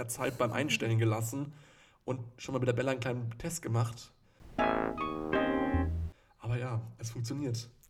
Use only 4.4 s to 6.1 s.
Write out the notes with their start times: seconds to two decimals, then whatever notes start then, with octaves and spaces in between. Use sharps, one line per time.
4.59 A1 B3 D#5 E5 G#5
4.98 D#2 C#6 D#6
5.33 C4 C#4 G4 C5 D#5
5.74 E2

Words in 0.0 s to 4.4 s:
mehr Zeit beim Einstellen gelassen und schon mal mit der Bella einen kleinen Test gemacht.